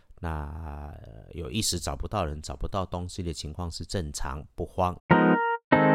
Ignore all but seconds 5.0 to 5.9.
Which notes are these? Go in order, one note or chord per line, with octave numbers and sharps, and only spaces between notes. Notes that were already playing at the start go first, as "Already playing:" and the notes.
F3 G#3 B3 D#4 A#4
D#3 G#3 C4 D#4 A4